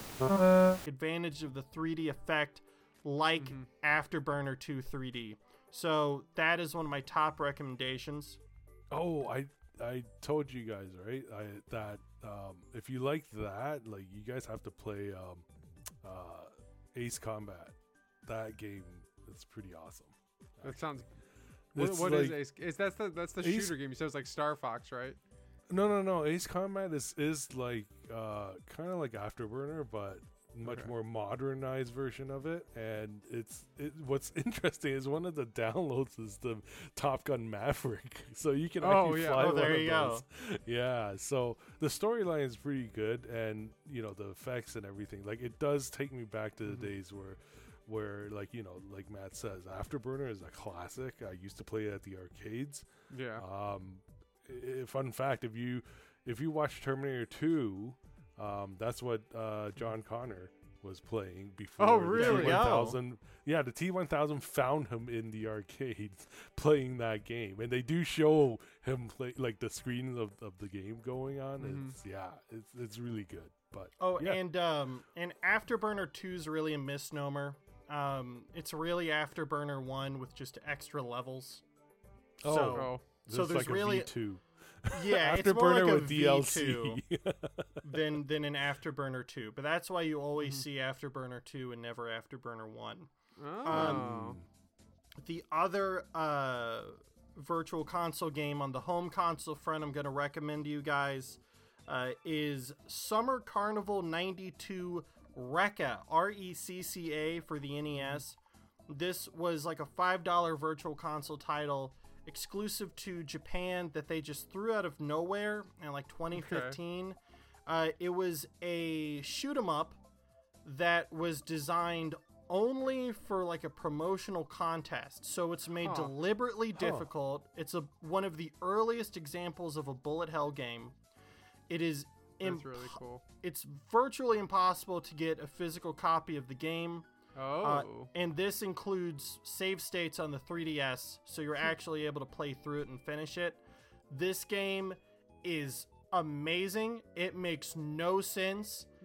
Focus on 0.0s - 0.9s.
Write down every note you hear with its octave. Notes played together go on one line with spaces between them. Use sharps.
C3
G3
F#3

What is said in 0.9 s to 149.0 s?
advantage of the 3D effect like Afterburner 2 3D. So that is one of my top recommendations. Oh, I I told you guys right I, that um, if you like that, like you guys have to play um, uh, Ace Combat. That game is pretty awesome. That sounds. What, It's what is like- Ace? Is that's the that's the Ace- shooter game? You said it's like Star Fox, right? No, no, no. Ace Combat is is like uh, kind of like Afterburner, but much Okay. more modernized version of it. And it's it, what's interesting is one of the downloads is the Top Gun Maverick, so you can Oh, yeah. fly Oh, there you go. Yeah. So the storyline is pretty good, and you know the effects and everything. Like it does take me back to the Mm-hmm. days where. Where like you know, like Matt says, Afterburner is a classic. I used to play it at the arcades. Yeah. Um, i- fun fact: if you if you watch Terminator Two, um, that's what uh, John Connor was playing before. Oh, the really? T1000. Yeah, the T one thousand found him in the arcades playing that game, and they do show him play like the screen of, of the game going on. Mhm. It's yeah, it's it's really good. But Oh, yeah. and um, and Afterburner Two is really a misnomer. Um, it's really Afterburner one with just extra levels. Oh, So- Oh, so there's like really- a V2. Yeah, it's more Afterburner like a with DLC. V2 than than an Afterburner two. But that's why you always Mm-hmm. see Afterburner two and never Afterburner one. oh. The other uh, virtual console game on the home console front I'm going to recommend to you guys uh, is Summer Carnival 92 Recca, R E C C A for the NES. This was like a $5 virtual console title exclusive to Japan that they just threw out of nowhere in like 2015. Uh, it was a shoot 'em up that was designed only for like a promotional contest. So it's made deliberately difficult. It's a one of the earliest examples of a bullet hell game. It is imp- really cool. it's virtually impossible to get a physical copy of the game. Oh. Uh, and this includes save states on the 3DS, so you're actually able to play through it and finish it. This game is amazing. It makes no sense.